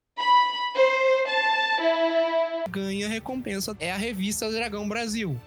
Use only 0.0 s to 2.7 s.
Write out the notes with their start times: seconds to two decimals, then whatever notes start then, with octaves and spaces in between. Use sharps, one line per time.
0.19 B5
0.75 C5
1.28 A5
1.82 E4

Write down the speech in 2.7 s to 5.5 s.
ganha recompensa. É a revista Dragão Brasil.